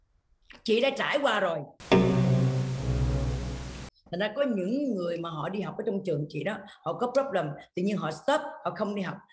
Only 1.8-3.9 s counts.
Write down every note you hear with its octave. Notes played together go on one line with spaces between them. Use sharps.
B1 F#2 C3 F#3
B1 C#3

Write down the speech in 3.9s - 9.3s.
Thành ra có những người mà họ đi học ở trong trường chị đó họ có problem tự nhiên họ stop họ không đi học.